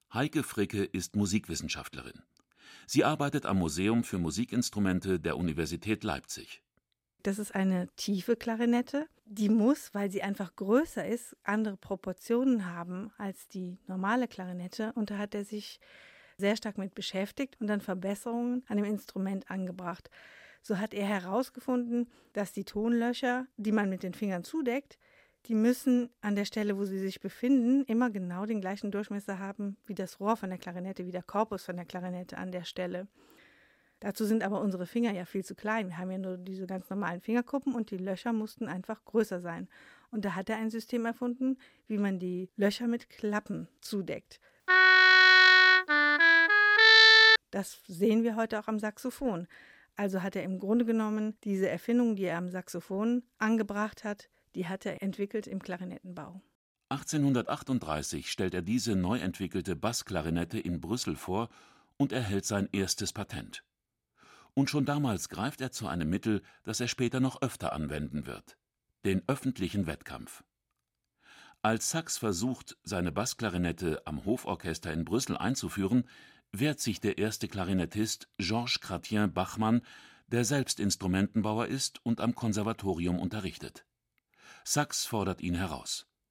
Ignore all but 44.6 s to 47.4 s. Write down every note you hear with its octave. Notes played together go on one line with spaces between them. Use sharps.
F#4
D4
E4
G#4
A4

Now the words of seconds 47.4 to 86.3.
Das sehen wir heute auch am Saxophon. Also hat er im Grunde genommen diese Erfindung, die er am Saxophon angebracht hat, die hat er entwickelt im Klarinettenbau. 1838 stellt er diese neu entwickelte Bassklarinette in Brüssel vor und erhält sein erstes Patent. Und schon damals greift er zu einem Mittel, das er später noch öfter anwenden wird: den öffentlichen Wettkampf. Als Sachs versucht, seine Bassklarinette am Hoforchester in Brüssel einzuführen, wehrt sich der erste Klarinettist Georges Chratien Bachmann, der selbst Instrumentenbauer ist und am Konservatorium unterrichtet. Sachs fordert ihn heraus.